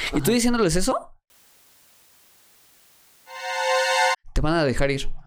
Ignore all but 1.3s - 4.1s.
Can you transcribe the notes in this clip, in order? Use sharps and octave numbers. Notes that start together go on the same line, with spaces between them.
C5 F#5 A5 A#5 C7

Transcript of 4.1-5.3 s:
te van a dejar ir.